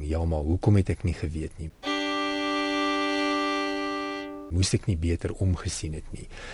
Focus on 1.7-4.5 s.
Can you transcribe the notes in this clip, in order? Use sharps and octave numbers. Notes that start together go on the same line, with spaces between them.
D4 G4